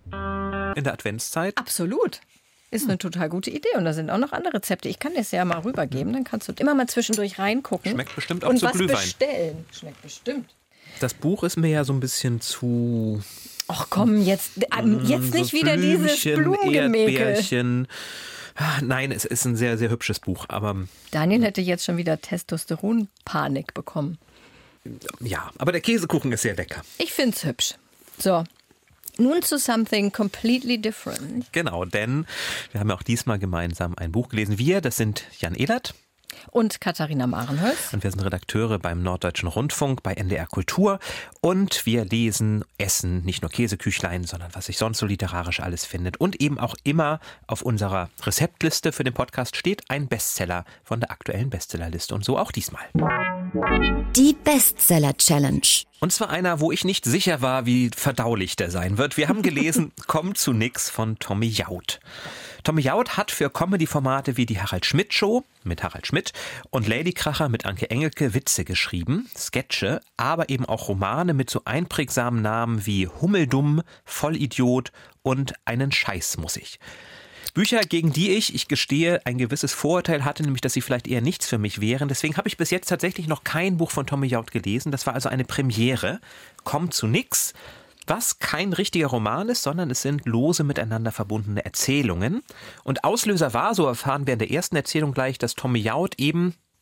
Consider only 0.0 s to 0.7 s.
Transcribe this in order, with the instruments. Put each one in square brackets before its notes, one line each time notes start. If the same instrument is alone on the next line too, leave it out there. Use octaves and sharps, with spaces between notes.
[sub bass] F2
[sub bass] E2 [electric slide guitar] G3
[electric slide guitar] G3